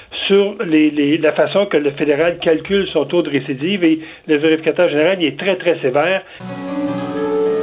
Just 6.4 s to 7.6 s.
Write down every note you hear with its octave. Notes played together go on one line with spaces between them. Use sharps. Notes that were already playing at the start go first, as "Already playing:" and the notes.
Already playing: B2 F#3
C#4
D4
B2 F#3 G4
G#4 A4
A4
F3 G#3